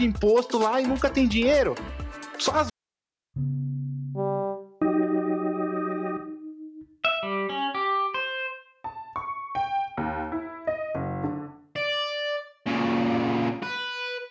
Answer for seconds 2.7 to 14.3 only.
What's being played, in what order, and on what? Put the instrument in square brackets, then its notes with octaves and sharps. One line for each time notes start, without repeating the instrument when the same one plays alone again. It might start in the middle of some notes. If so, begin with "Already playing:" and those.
[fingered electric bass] C#3 B3
[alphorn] G3
[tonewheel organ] F#3 G4 D#5 [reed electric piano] D#4
[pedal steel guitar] E5
G3
C#4
G4
C5
[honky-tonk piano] A5
C#6
G5
D#2
E4
D#5
F#1
D3
[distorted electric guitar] D5
A#2 C#3
B4